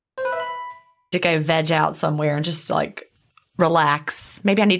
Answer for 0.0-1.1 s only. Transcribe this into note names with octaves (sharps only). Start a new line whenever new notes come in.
C5
B4
E5
B5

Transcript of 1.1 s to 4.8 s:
to go veg out somewhere and just like relax. Maybe I need